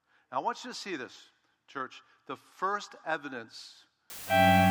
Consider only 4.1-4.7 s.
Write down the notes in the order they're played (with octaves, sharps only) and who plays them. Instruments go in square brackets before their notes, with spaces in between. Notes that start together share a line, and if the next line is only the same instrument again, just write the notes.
[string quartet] G2 F#3 C#4 E5 G5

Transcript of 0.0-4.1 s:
Now, I want you to see this, church. The first evidence